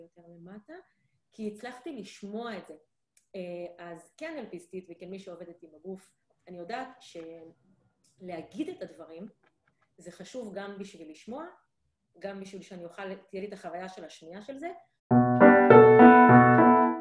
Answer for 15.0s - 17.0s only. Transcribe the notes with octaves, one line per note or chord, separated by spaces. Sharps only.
B2
G3 B3 D4
B2 A4
B3 E4
B2
B3 E4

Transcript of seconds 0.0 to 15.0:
יותר למטה, כי הצלחתי לשמוע את זה. אה, אז כן אלפיסטית וכמי שעובדת עם הגוף, אני יודעת שלהגיד את הדברים, זה חשוב גם בשביל לשמוע, גם בשביל שאני אוכל, תהיה לי את החוויה של השנייה של זה,